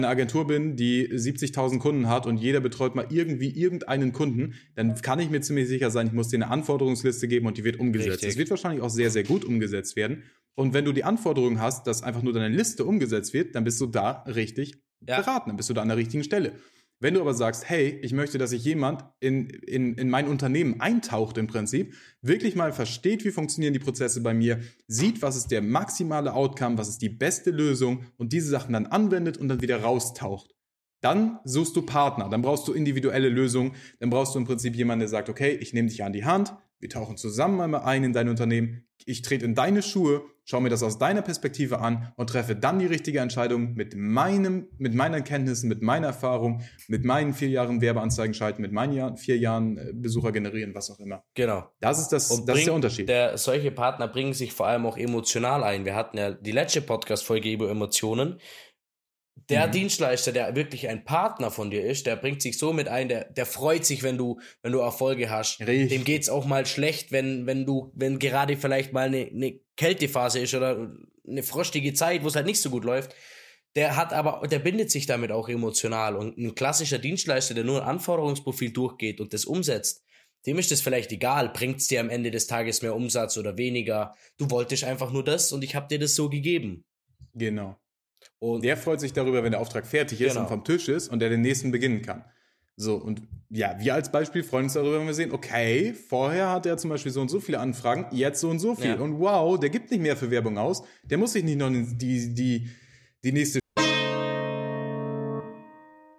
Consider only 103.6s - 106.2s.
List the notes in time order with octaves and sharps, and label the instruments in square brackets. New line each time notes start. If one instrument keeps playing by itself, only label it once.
[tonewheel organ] C#3 A3 [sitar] D#4 C5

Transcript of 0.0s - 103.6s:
einer Agentur bin, die 70.000 Kunden hat und jeder betreut mal irgendwie irgendeinen Kunden, dann kann ich mir ziemlich sicher sein, ich muss dir eine Anforderungsliste geben und die wird umgesetzt. Es wird wahrscheinlich auch sehr, sehr gut umgesetzt werden. Und wenn du die Anforderung hast, dass einfach nur deine Liste umgesetzt wird, dann bist du da richtig ja. beraten, dann bist du da an der richtigen Stelle. Wenn du aber sagst, hey, ich möchte, dass sich jemand in, in, in mein Unternehmen eintaucht im Prinzip, wirklich mal versteht, wie funktionieren die Prozesse bei mir, sieht, was ist der maximale Outcome, was ist die beste Lösung und diese Sachen dann anwendet und dann wieder raustaucht. Dann suchst du Partner, dann brauchst du individuelle Lösungen, dann brauchst du im Prinzip jemanden, der sagt, okay, ich nehme dich an die Hand, wir tauchen zusammen einmal ein in dein Unternehmen. Ich trete in deine Schuhe, schaue mir das aus deiner Perspektive an und treffe dann die richtige Entscheidung mit meinem, mit meinen Kenntnissen, mit meiner Erfahrung, mit meinen vier Jahren Werbeanzeigen schalten, mit meinen Jahren, vier Jahren äh, Besucher generieren, was auch immer. Genau. Das ist das, und das ist der Unterschied. Der, solche Partner bringen sich vor allem auch emotional ein. Wir hatten ja die letzte Podcast-Folge über Emotionen der mhm. Dienstleister, der wirklich ein Partner von dir ist, der bringt sich so mit ein, der, der freut sich, wenn du, wenn du Erfolge hast. Richtig. Dem geht's auch mal schlecht, wenn, wenn du, wenn gerade vielleicht mal eine, eine Kältephase ist oder eine frostige Zeit, wo es halt nicht so gut läuft. Der hat aber, der bindet sich damit auch emotional. Und ein klassischer Dienstleister, der nur ein Anforderungsprofil durchgeht und das umsetzt, dem ist das vielleicht egal, bringt's dir am Ende des Tages mehr Umsatz oder weniger. Du wolltest einfach nur das und ich habe dir das so gegeben. Genau. Und der freut sich darüber, wenn der Auftrag fertig ist genau. und vom Tisch ist und der den nächsten beginnen kann. So, und ja, wir als Beispiel freuen uns darüber, wenn wir sehen, okay, vorher hat er zum Beispiel so und so viele Anfragen, jetzt so und so viel. Ja. Und wow, der gibt nicht mehr für Werbung aus. Der muss sich nicht noch die, die, die nächste